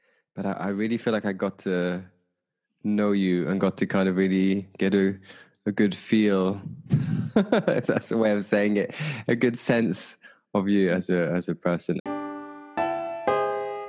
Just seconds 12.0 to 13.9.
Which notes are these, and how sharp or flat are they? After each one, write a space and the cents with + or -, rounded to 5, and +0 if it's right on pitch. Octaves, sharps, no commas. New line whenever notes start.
D4 +0 G4 +20
E4 +30 F#5 +40 A5 +0
G#4 -25 C5 -5 D#5 +45